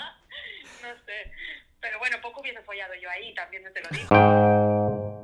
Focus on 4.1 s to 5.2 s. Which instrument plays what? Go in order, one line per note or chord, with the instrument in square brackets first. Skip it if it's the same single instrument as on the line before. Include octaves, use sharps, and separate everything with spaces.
[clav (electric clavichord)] G#2 G5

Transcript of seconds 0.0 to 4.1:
no sé. Pero bueno, poco hubiese follado yo ahí, también no te lo digo.